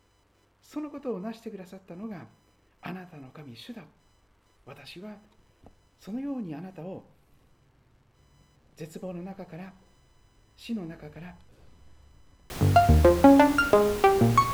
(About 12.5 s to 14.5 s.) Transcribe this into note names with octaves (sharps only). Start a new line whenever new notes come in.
G1
F5
D#2
F3
C#4
D4
F6
G#3
G4
A#2
C#6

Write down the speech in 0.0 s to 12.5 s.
そのことを成してくださったのがあなたの神主だ。私はそのようにあなたを絶望の中から死の中から